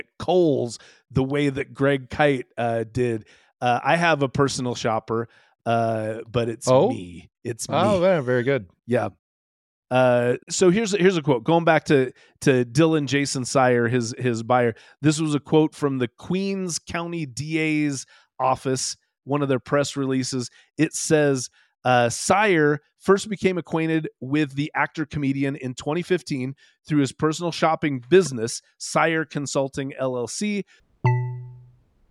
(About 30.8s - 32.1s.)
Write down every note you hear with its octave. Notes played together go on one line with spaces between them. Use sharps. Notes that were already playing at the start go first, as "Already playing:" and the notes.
B2 A5 B6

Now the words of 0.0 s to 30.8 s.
at Kohl's the way that Greg Kyte uh, did. Uh, I have a personal shopper, uh, but it's Oh? me. It's me. Oh, yeah, very good. Yeah. Uh, so here's here's a quote going back to to Dylan Jason Sire, his his buyer. This was a quote from the Queens County DA's office, one of their press releases. It says, uh, Sire first became acquainted with the actor comedian in 2015 through his personal shopping business, Sire Consulting LLC,